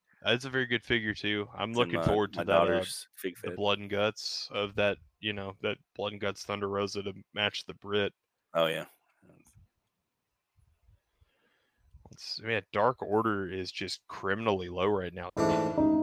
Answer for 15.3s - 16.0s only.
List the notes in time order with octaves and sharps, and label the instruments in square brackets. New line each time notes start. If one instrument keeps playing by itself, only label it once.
[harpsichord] G#2 E3 A3 D4 [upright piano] E4
[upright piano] D#4